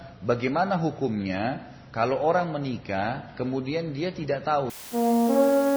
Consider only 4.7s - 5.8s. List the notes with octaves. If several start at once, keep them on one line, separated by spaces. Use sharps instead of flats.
A#3
C#4